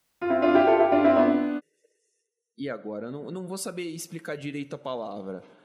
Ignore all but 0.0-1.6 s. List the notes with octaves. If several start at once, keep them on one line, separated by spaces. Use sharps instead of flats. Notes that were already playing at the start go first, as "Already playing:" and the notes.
F4
C4 E4
D4 F4
E4 G4
F4 A4
E4 G4
D4 F4
C4 E4
B3 D4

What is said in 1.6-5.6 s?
e agora? Não, não vou saber explicar direito a palavra.